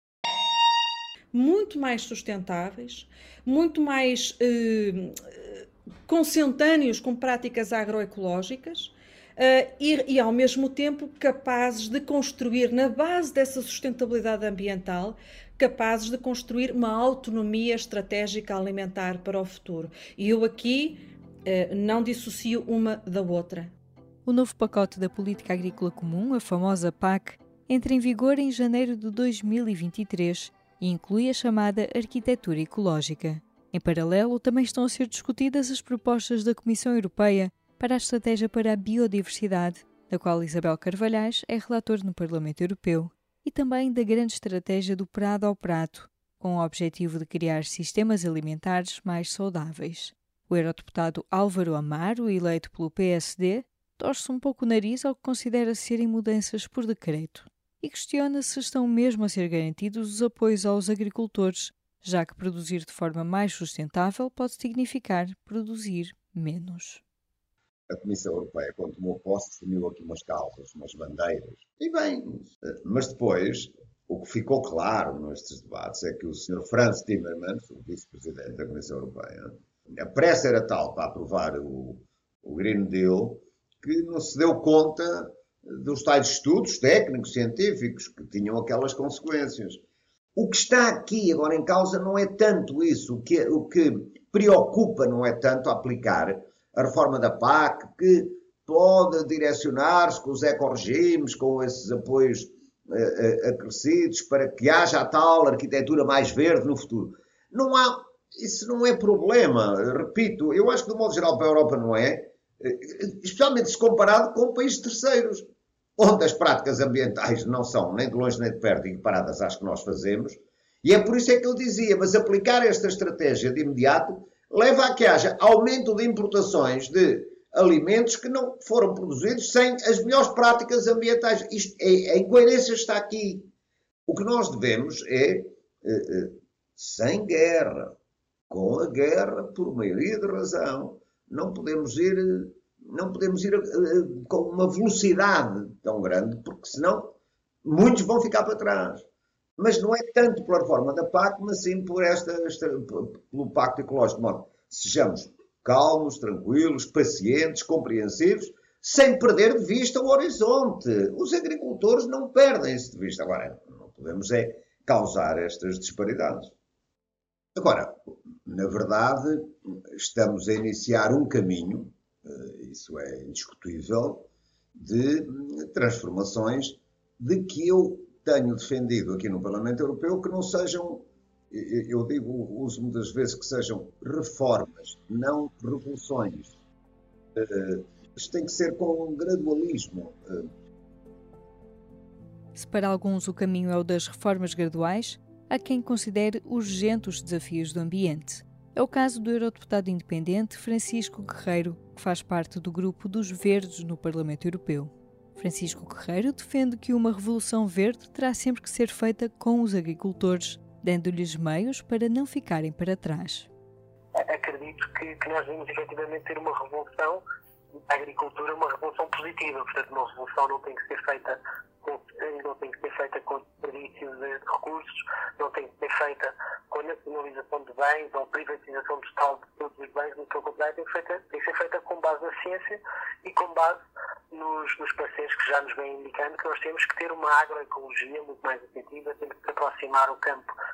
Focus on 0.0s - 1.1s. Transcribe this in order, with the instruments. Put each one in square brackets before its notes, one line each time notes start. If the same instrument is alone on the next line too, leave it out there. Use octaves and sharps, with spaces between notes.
[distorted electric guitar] A#5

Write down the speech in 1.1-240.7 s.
muito mais sustentáveis, muito mais uh, consentâneos com práticas agroecológicas uh, e, e, ao mesmo tempo, capazes de construir, na base dessa sustentabilidade ambiental, capazes de construir uma autonomia estratégica alimentar para o futuro. E eu aqui eh, não dissocio uma da outra. O novo pacote da Política Agrícola Comum, a famosa PAC, entra em vigor em janeiro de 2023 e inclui a chamada arquitetura ecológica. Em paralelo, também estão a ser discutidas as propostas da Comissão Europeia para a Estratégia para a Biodiversidade, da qual Isabel Carvalhais é relator no Parlamento Europeu e também da grande estratégia do Prado ao Prato, com o objetivo de criar sistemas alimentares mais saudáveis. O eurodeputado Álvaro Amaro, eleito pelo PSD, torce um pouco o nariz ao que considera serem mudanças por decreto e questiona se estão mesmo a ser garantidos os apoios aos agricultores, já que produzir de forma mais sustentável pode significar produzir menos a Comissão Europeia, quando tomou posse, definiu aqui umas causas, umas bandeiras. E bem, mas depois, o que ficou claro nestes debates é que o Sr. Franz Timmermans, o vice-presidente da Comissão Europeia, a pressa era tal para aprovar o, o Green Deal que não se deu conta dos tais estudos técnicos, científicos, que tinham aquelas consequências. O que está aqui agora em causa não é tanto isso. O que, o que preocupa não é tanto aplicar a reforma da PAC, que pode direcionar-se com os eco-regimes, com esses apoios uh, acrescidos, para que haja a tal arquitetura mais verde no futuro. Não há, isso não é problema. Repito, eu acho que, de modo geral, para a Europa não é, eh, especialmente se comparado com países terceiros, onde as práticas ambientais não são nem de longe nem de perto equiparadas às que nós fazemos. E é por isso é que eu dizia, mas aplicar esta estratégia de imediato leva a que haja aumento de importações de alimentos que não foram produzidos sem as melhores práticas ambientais. Isto é, a incoerência está aqui. O que nós devemos é, eh, sem guerra, com a guerra, por maioria de razão, não podemos ir, não podemos ir uh, com uma velocidade tão grande, porque senão muitos vão ficar para trás. Mas não é tanto pela reforma da PAC, mas sim por esta, esta pelo Pacto Ecológico. Bom, sejamos calmos, tranquilos, pacientes, compreensivos, sem perder de vista o horizonte. Os agricultores não perdem-se de vista. Agora, não podemos é causar estas disparidades. Agora, na verdade, estamos a iniciar um caminho, eh, isso é indiscutível, de transformações de que eu tenho defendido aqui no Parlamento Europeu que não sejam, eu digo, uso muitas vezes que sejam reformas, não revoluções. Eh, isto tem que ser com um gradualismo. Eh. Se para alguns o caminho é o das reformas graduais, há quem considere urgentes os desafios do ambiente. É o caso do eurodeputado independente Francisco Guerreiro, que faz parte do grupo dos Verdes no Parlamento Europeu. Francisco Guerreiro defende que uma revolução verde terá sempre que ser feita com os agricultores, dando-lhes meios para não ficarem para trás. Acredito que, que nós vamos efetivamente ter uma revolução a agricultura, uma revolução positiva. Portanto, uma revolução não tem que ser feita com, não tem que ser feita com desperdício de recursos, não tem que ser feita com nacionalização de bens ou privatização total de todos os bens, no seu contrário, tem, tem que ser feita com base na ciência e com base nos, nos parceiros que já nos vêm indicando que nós temos que ter uma agroecologia muito mais efetiva, temos que aproximar o campo